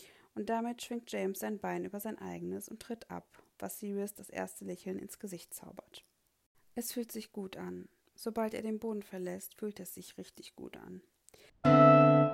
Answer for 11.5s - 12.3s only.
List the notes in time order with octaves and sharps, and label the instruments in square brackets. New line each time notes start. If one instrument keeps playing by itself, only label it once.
[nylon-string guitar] D3 B3 C4 [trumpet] E5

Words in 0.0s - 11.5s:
Und damit schwingt James sein Bein über sein eigenes und tritt ab, was Sirius das erste Lächeln ins Gesicht zaubert. Es fühlt sich gut an. Sobald er den Boden verlässt, fühlt es sich richtig gut an.